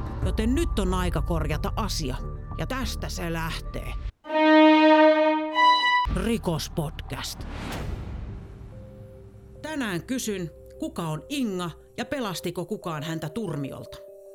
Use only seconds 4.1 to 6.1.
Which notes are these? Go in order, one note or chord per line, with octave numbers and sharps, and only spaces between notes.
D#4
B5